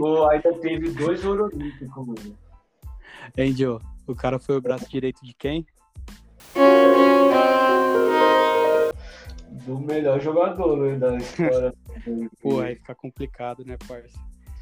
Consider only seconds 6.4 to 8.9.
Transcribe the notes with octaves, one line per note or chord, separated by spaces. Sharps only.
C#4 F4
F#4
A#4
C5
C#4 C#5
C4 D#5
F#4
A#4
D#4 A#4
C5
A#4
A#4
D#5
A#4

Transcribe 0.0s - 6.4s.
ainda teve dois ouro olímpicos, mano. Angel, o cara foi o braço direito de quem?